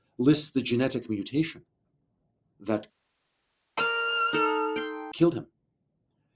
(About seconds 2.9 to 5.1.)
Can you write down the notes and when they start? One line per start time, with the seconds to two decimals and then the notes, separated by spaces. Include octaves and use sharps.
3.78 A#4 D5 F6
4.33 D#4 A4
4.76 G5 C6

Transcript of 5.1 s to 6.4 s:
killed him.